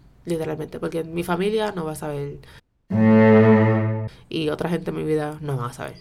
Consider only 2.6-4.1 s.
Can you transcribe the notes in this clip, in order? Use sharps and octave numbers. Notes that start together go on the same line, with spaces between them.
A2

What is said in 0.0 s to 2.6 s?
Literalmente. Porque mi familia no va a saber.